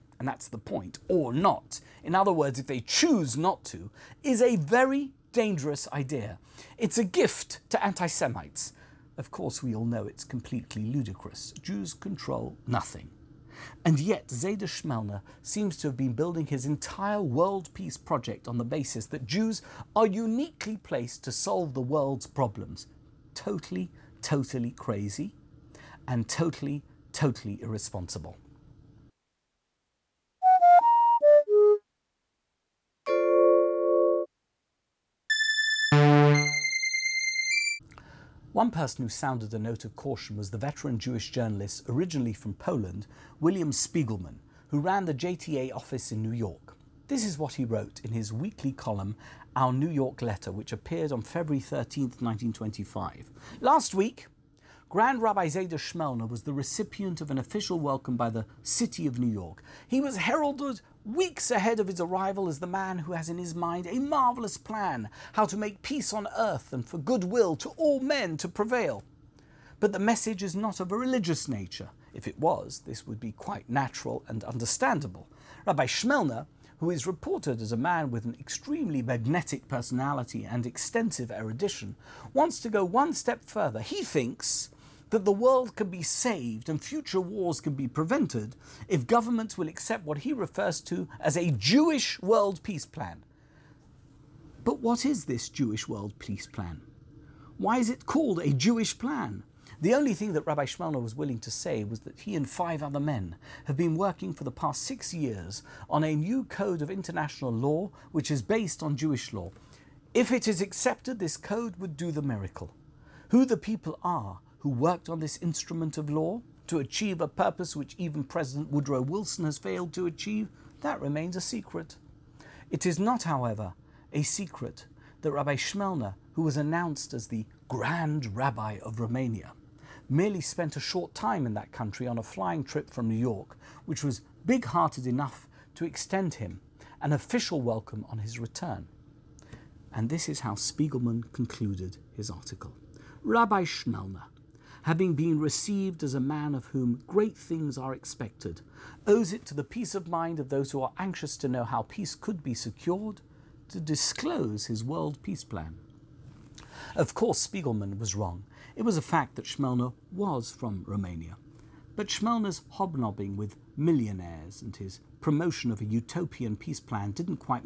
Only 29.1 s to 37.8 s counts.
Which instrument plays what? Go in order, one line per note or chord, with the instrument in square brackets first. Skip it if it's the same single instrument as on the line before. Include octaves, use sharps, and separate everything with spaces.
[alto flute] F#5
F5
A#5
D5
G#4
[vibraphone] F4 A4 C5 D5 C#6
[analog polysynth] A6
D3
C7
D7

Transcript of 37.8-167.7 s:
One person who sounded a note of caution was the veteran Jewish journalist, originally from Poland, William Spiegelman, who ran the JTA office in New York. This is what he wrote in his weekly column, Our New York Letter, which appeared on February 13, 1925. Last week, Grand Rabbi Zeder Schmelner was the recipient of an official welcome by the city of New York. He was heralded weeks ahead of his arrival as the man who has in his mind a marvelous plan how to make peace on earth and for goodwill to all men to prevail. But the message is not of a religious nature. If it was, this would be quite natural and understandable. Rabbi Schmelner who is reported as a man with an extremely magnetic personality and extensive erudition, wants to go one step further. He thinks that the world can be saved and future wars can be prevented if governments will accept what he refers to as a Jewish world peace plan. But what is this Jewish world peace plan? Why is it called a Jewish plan? The only thing that Rabbi Schmelner was willing to say was that he and five other men have been working for the past six years on a new code of international law which is based on Jewish law. If it is accepted, this code would do the miracle. Who the people are who worked on this instrument of law to achieve a purpose which even President Woodrow Wilson has failed to achieve, that remains a secret. It is not, however, a secret that Rabbi Schmelner, who was announced as the Grand Rabbi of Romania, merely spent a short time in that country on a flying trip from New York, which was big hearted enough to extend him an official welcome on his return. And this is how Spiegelman concluded his article. Rabbi Schmelner, having been received as a man of whom great things are expected, owes it to the peace of mind of those who are anxious to know how peace could be secured to disclose his world peace plan. Of course, Spiegelman was wrong. It was a fact that Schmelner was from Romania. But Schmelner's hobnobbing with millionaires and his promotion of a utopian peace plan didn't quite